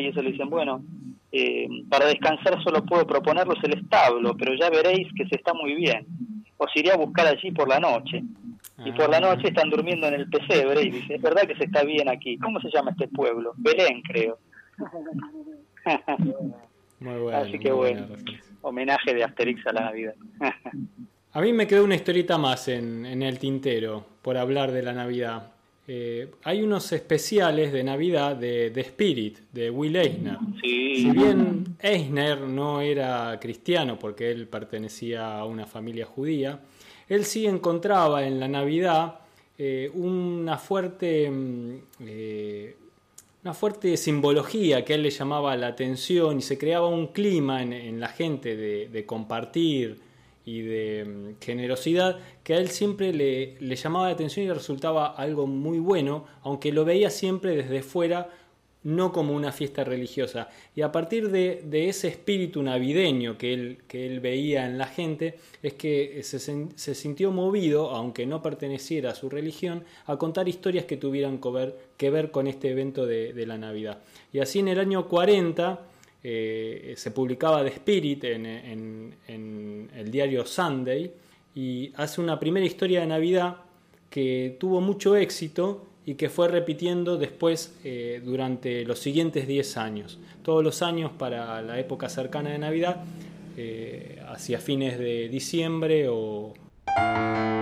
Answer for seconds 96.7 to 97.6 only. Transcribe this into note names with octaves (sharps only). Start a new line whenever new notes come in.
G5
A2 F5
A2
A3